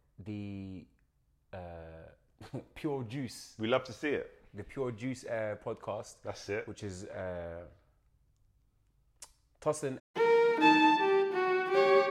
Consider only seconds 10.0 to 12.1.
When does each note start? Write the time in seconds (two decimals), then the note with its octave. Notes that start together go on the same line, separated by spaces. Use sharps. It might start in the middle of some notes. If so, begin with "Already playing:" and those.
10.16 A#4
10.61 D#4 A5
11.00 G4
11.33 F#4
11.71 G4 C#5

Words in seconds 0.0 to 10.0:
the uh, Pure Juice, We love to see it. the Pure Juice uh, podcast. That's it. Which is uh, Tosin